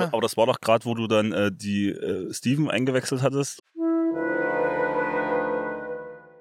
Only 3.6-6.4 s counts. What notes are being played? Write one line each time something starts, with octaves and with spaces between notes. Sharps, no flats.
E4
D2 D#3 F3 B4